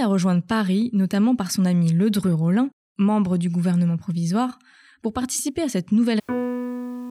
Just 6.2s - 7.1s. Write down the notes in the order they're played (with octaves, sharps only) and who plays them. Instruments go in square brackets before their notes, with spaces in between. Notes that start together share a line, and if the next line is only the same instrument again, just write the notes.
[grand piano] B3